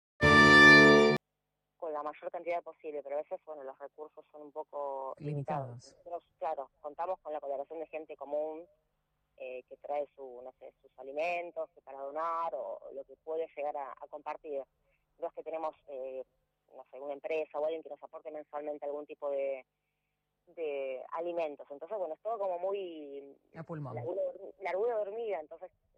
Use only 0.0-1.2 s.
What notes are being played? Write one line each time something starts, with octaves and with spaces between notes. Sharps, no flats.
D2 D3 A#4 D5 D6